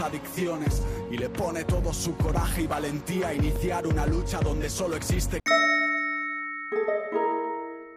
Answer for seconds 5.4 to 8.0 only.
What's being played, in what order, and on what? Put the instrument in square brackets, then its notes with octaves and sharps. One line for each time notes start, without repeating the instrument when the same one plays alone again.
[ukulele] D4 E5 [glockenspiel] E6 A#6 C#7
[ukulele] G#4 A4
D#5
E4 G#4 A#4